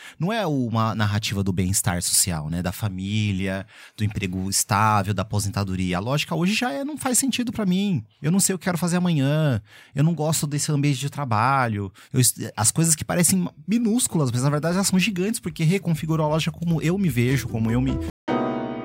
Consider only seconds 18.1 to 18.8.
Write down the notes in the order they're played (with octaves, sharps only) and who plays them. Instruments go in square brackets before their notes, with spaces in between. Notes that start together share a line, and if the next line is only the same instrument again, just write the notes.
[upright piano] C#2 B2 A#3 C#4 E4 [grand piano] B3 D#4